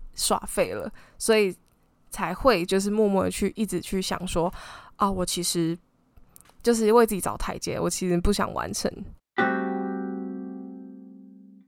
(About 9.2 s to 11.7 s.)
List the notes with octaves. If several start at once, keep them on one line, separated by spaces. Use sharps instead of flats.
G3 A3 C4 F#4 G4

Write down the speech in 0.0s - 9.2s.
耍废了，所以才会就是默默的去一直去想说啊，我其实就是为自己找台阶，我其实不想完成，